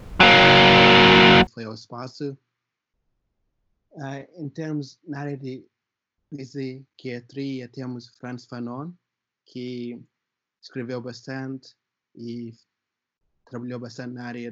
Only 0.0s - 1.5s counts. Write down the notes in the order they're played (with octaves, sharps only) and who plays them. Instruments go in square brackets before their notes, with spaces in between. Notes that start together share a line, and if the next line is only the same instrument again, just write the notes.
[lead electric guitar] F#3 A#3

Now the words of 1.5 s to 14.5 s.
foi ao espaço. Uh, em termos na área de psiquiatria, temos Franz Fanon, que escreveu bastante e trabalhou bastante na área